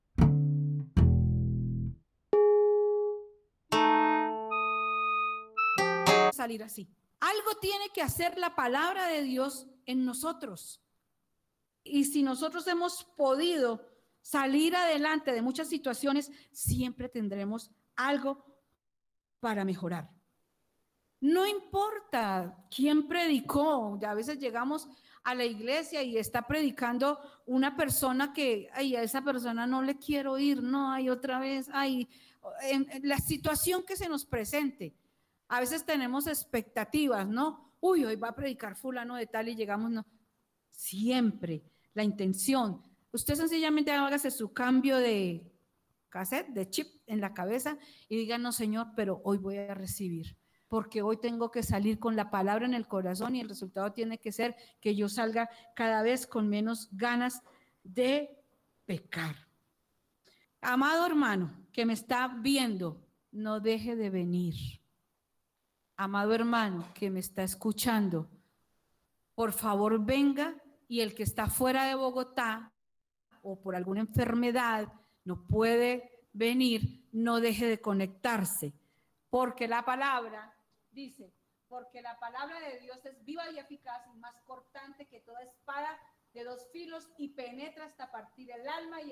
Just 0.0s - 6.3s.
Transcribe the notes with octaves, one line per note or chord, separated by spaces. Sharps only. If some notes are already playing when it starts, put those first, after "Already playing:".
D3 C4
E1 E2
G#4
A3 D#4
D#6
E6
F3 G4
F#3 D#4 G#4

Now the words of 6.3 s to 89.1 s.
salir así. Algo tiene que hacer la palabra de Dios en nosotros. Y si nosotros hemos podido salir adelante de muchas situaciones, siempre tendremos algo para mejorar. No importa quién predicó, a veces llegamos a la iglesia y está predicando una persona que, ay, a esa persona no le quiero ir, no, hay otra vez, ay, en, la situación que se nos presente. A veces tenemos expectativas, ¿no? Uy, hoy va a predicar fulano de tal y llegamos, no. Siempre la intención. Usted sencillamente hágase su cambio de cassette, de chip en la cabeza y diga, no, Señor, pero hoy voy a recibir porque hoy tengo que salir con la palabra en el corazón y el resultado tiene que ser que yo salga cada vez con menos ganas de pecar. Amado hermano que me está viendo, no deje de venir. Amado hermano que me está escuchando, por favor venga y el que está fuera de Bogotá o por alguna enfermedad no puede venir, no deje de conectarse, porque la palabra dice, porque la palabra de Dios es viva y eficaz y más cortante que toda espada de dos filos y penetra hasta partir el alma y